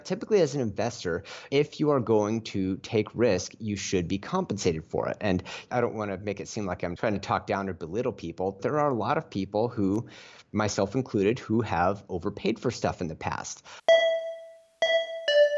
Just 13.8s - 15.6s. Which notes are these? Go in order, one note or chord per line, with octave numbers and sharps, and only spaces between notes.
E5
E5
D5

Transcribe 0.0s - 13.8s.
Typically, as an investor, if you are going to take risk, you should be compensated for it. And I don't want to make it seem like I'm trying to talk down or belittle people. There are a lot of people who myself included, who have overpaid for stuff in the past